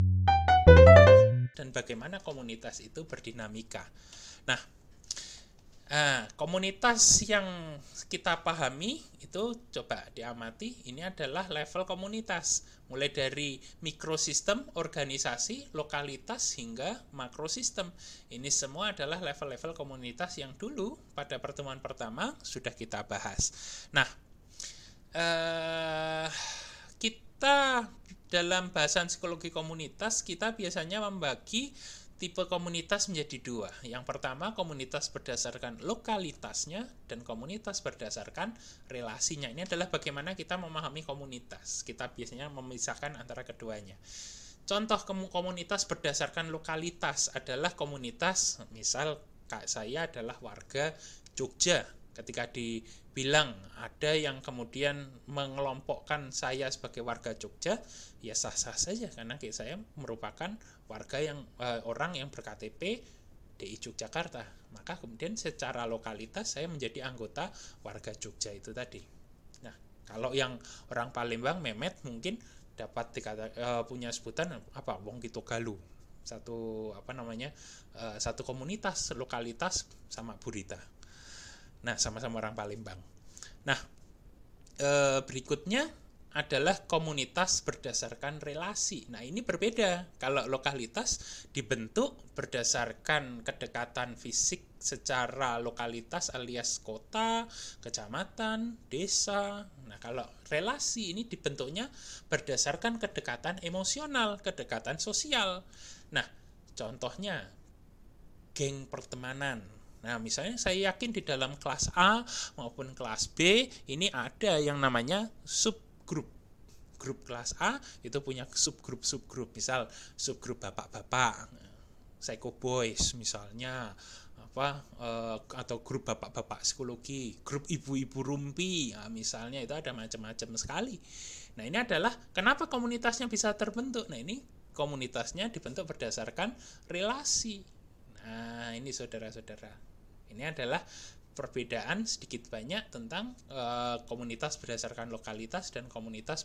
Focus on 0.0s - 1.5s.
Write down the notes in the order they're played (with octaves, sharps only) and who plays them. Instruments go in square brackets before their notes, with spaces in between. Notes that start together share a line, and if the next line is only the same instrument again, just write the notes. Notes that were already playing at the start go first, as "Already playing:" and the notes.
Already playing: [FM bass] F#2
[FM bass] E2 [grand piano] G5
[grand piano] F#5
[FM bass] E2 [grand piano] B4
[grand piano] C5
[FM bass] F#2 [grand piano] E5
[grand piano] D5
[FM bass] G2 [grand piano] C5
[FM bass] A2
B2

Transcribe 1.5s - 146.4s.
dan bagaimana komunitas itu berdinamika. Nah, Nah, komunitas yang kita pahami itu coba diamati, ini adalah level komunitas, mulai dari mikrosistem, organisasi, lokalitas hingga makrosistem. Ini semua adalah level-level komunitas yang dulu pada pertemuan pertama sudah kita bahas. Nah, eh, kita dalam bahasan psikologi komunitas kita biasanya membagi tipe komunitas menjadi dua. Yang pertama komunitas berdasarkan lokalitasnya dan komunitas berdasarkan relasinya. Ini adalah bagaimana kita memahami komunitas. Kita biasanya memisahkan antara keduanya. Contoh komunitas berdasarkan lokalitas adalah komunitas, misal saya adalah warga Jogja ketika dibilang ada yang kemudian mengelompokkan saya sebagai warga Jogja ya sah-sah saja. Karena saya merupakan warga yang eh, orang yang berKTP DI Yogyakarta. Maka kemudian secara lokalitas saya menjadi anggota warga Jogja itu tadi. Nah kalau yang orang Palembang Memet mungkin dapat dikata, eh, punya sebutan apa? Wong Kito Galuh satu apa namanya eh, satu komunitas lokalitas sama Burita Nah, sama-sama orang Palembang. Nah, e, berikutnya adalah komunitas berdasarkan relasi. Nah, ini berbeda. Kalau lokalitas dibentuk berdasarkan kedekatan fisik secara lokalitas alias kota, kecamatan, desa. Nah, kalau relasi ini dibentuknya berdasarkan kedekatan emosional, kedekatan sosial. Nah, contohnya geng pertemanan Nah, misalnya saya yakin di dalam kelas A maupun kelas B ini ada yang namanya subgrup. Grup kelas A itu punya subgrup-subgrup. Misal subgrup bapak-bapak, psycho boys misalnya apa uh, atau grup bapak-bapak psikologi, grup ibu-ibu rumpi, nah, misalnya itu ada macam-macam sekali. Nah, ini adalah kenapa komunitasnya bisa terbentuk. Nah, ini komunitasnya dibentuk berdasarkan relasi. Nah, ini saudara-saudara. Ini adalah perbedaan sedikit banyak tentang e, komunitas berdasarkan lokalitas dan komunitas